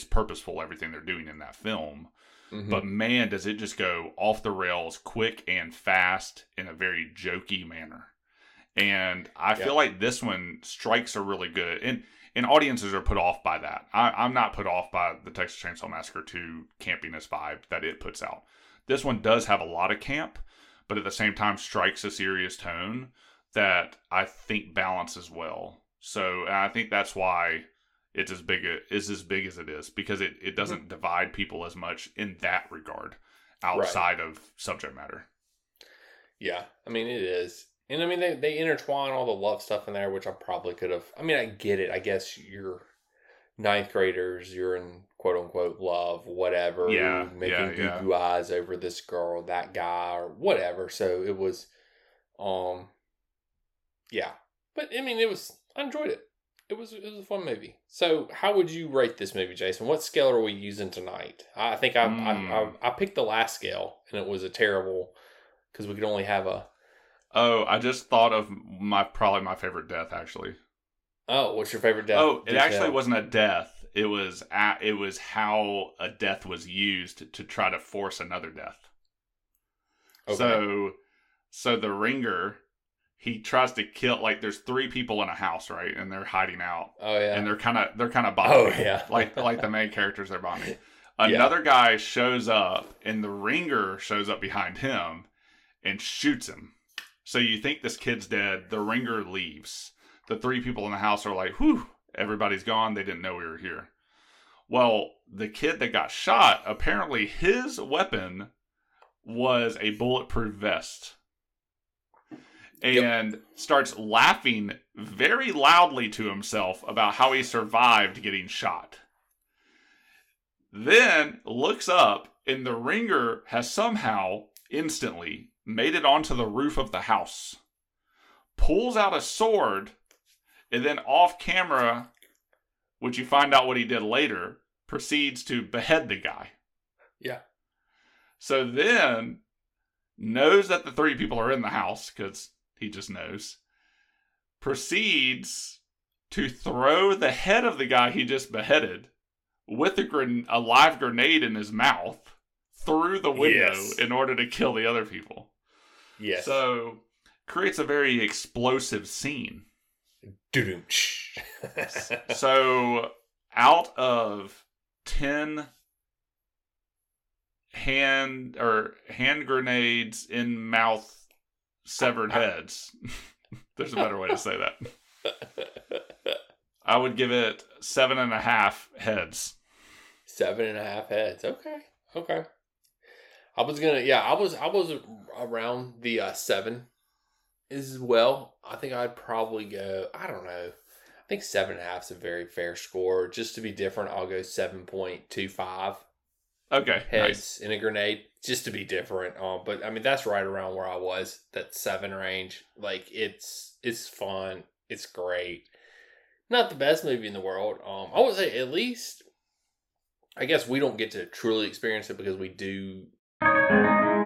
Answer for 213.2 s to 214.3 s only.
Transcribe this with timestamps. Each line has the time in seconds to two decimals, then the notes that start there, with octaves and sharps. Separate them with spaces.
213.42 D#4 C#5
213.55 C#5
213.70 G#3 B3 C4
213.84 D#4
214.02 G#3 E4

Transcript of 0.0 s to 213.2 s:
purposeful. Everything they're doing in that film. Mm-hmm. But man, does it just go off the rails quick and fast in a very jokey manner. And I Yeah. feel like this one strikes are really good and and audiences are put off by that. I, I'm not put off by the Texas Chainsaw Massacre 2 campiness vibe that it puts out. This one does have a lot of camp, but at the same time strikes a serious tone that I think balances well. So and I think that's why it's as big a, is as big as it is because it, it doesn't divide people as much in that regard outside of subject matter. Yeah, I mean it is, and I mean they they intertwine all the love stuff in there, which I probably could have. I mean I get it. I guess you're ninth graders, you're in quote unquote love, whatever. Yeah, making yeah, goo yeah. goo eyes over this girl, that guy, or whatever. So it was, um, yeah. But I mean, it was. I enjoyed it. It was. It was a fun movie. So how would you rate this movie, Jason? What scale are we using tonight? I think I Hmm. I, I, I picked the last scale, and it was a terrible because we could only have a. Oh, I just thought of my probably my favorite death actually. Oh, what's your favorite death? oh, it detail? actually wasn't a death. It was a it was how a death was used to try to force another death. Okay. So, so the ringer, he tries to kill. Like, there's three people in a house, right, and they're hiding out, Oh yeah. and they're kind of they're kind of oh, bonding. Oh, yeah. like like the main characters they're bonding. Yeah. Another guy shows up, and the ringer shows up behind him and shoots him. So you think this kid's dead. The ringer leaves. The three people in the house are like, "Whew, everybody's gone. They didn't know we were here." Well, the kid that got shot, apparently his weapon was a bulletproof vest. And starts laughing very loudly to himself about how he survived getting shot. Then looks up, and the ringer has somehow instantly made it onto the roof of the house, pulls out a sword, and then off camera, which you find out what he did later, proceeds to behead the guy. Yeah. So then knows that the three people are in the house because he just knows. Proceeds to throw the head of the guy he just beheaded with a, gren- a live grenade in his mouth through the window Yes. in order to kill the other people. Yes. So creates a very explosive scene. So out of 10 hand or hand grenades in mouth severed heads there's a better way to say that i would give it seven and a half heads Seven and a half heads. Okay. Okay. I was gonna. Yeah, I was. I was around the uh, seven as well. I think I'd probably go. I don't know. I think seven and a half is a very fair score. Just to be different, I'll go seven point two five okay heads nice. in a grenade, just to be different. Um, but I mean that's right around where I was. That seven range. Like it's it's fun. It's great. Not the best movie in the world. Um, I would say at least. I guess we don't get to truly experience it because we do.